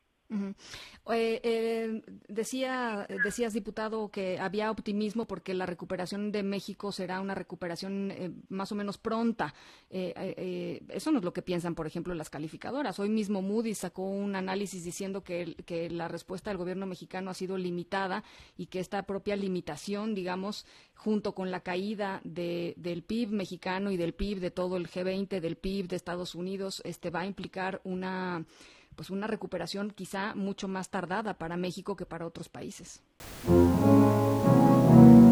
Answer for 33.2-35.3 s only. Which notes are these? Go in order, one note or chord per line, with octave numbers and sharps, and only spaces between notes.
F2 F3
A2 G#3 A3 C#4
C3 E3 F#3 G#3 A#3 C#4
D#2 C3 E3 F#3 A#3